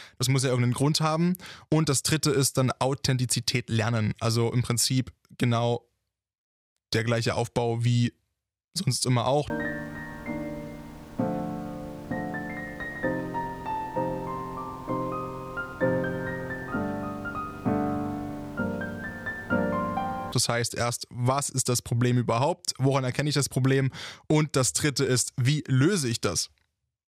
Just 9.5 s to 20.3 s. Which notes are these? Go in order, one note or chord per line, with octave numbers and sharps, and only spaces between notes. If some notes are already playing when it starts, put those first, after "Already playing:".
Already playing: D#3 A#3 D4 G6
A#6
A6
A#6
D#3 A#3 D4 C7
D3 F3 A3
D3 F3 A3 A#6
A6
C7
A#6
A#6
A#6
C3 F3 C4 D#4 A6
A#5
A5
C3 F3 C4 D#4 A#5
C6
D6
C3 F3 C4 D#4 C6
D#6
F6
C3 F3 C4 D#4 A6
G6
A#6
A6
D#6
G2 D3 A3 D4 F6
D#6
F6
D#6
G2 D3 A3 D4
G2 F3 A#3 D4 F6
G6
A6
A6
G2 F3 A#3 D4 F6
C6
G5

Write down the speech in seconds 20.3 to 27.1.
Das heißt erst, was ist das Problem überhaupt? Woran erkenne ich das Problem? Und das dritte ist, wie löse ich das?